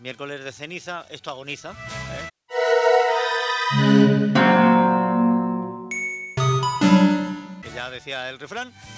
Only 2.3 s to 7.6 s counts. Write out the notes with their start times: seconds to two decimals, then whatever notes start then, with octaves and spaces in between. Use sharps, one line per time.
2.47 A#4 B4 E5 F#5 A#5 B5
3.05 B5 D#6 G6 A6 A#6
3.70 C#3 G#3 F#6
4.35 A#2 F#3 A#3 C4
5.91 C#7
6.37 C3 D#6
6.63 B5
6.81 F#3 G3 D4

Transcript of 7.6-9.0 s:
que ya decía el refrán.